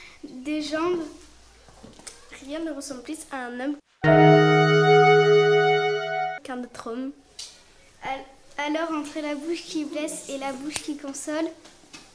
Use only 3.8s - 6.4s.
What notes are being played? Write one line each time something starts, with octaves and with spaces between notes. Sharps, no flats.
D#3 G#4 E5 F#5 F6 A#6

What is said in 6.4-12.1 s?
qu'un autre homme. Alors, entre la bouche qui blesse et la bouche qui console,